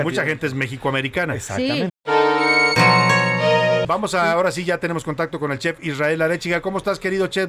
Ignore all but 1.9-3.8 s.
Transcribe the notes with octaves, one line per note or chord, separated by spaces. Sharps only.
D3 D#4 A4 A#4
C#7
B2 F3 F#3 A#5
C#5
A#4 D#5